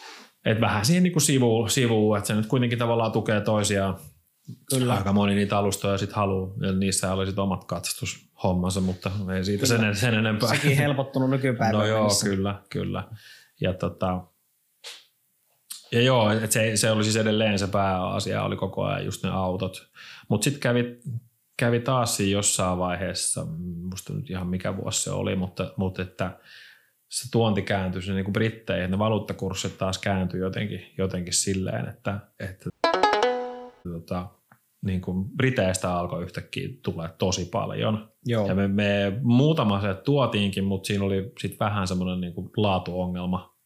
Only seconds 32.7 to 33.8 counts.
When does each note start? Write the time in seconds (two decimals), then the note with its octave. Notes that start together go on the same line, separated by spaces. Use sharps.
32.84 E4
32.94 F#3
33.03 G#4
33.13 G#3
33.23 B3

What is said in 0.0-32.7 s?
Et vähän siihen niin sivuun, sivu, että se nyt kuitenkin tavallaan tukee toisiaan. Kyllä. Aika moni niitä alustoja sitten haluaa ja niissä oli sitten omat katsastushommansa, mutta ei siitä sen, sen enempää. Sekin helpottunut nykypäivänä. No joo, kyllä, kyllä. Ja tota, ja joo, että se, se oli siis edelleen se pääasia, oli koko ajan just ne autot. Mutta sitten kävi, kävi taas siinä jossain vaiheessa, musta nyt ihan mikä vuosi se oli, mutta, mutta että se tuonti kääntyi sinne niin Britteihin, ne valuuttakurssit taas kääntyi jotenkin, jotenkin silleen, että, että